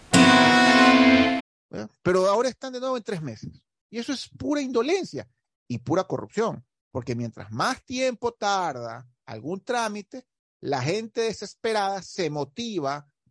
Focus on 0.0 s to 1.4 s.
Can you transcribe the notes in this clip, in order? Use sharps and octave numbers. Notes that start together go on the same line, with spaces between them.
D#3 E3 B3 C4 E4 F#4
F4 A4